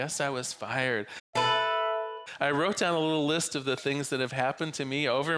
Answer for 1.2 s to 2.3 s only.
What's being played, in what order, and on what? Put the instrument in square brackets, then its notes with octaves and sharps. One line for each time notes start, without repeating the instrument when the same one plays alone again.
[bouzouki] A4 B4 [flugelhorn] E5